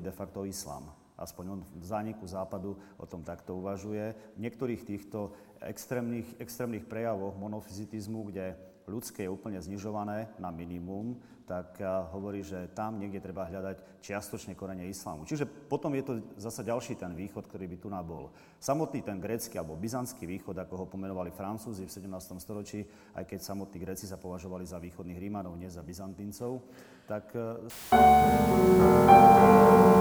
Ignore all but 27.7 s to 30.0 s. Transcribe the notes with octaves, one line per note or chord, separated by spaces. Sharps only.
D2 F#5
E1
F#3
E1
G1 G5
G1
F#2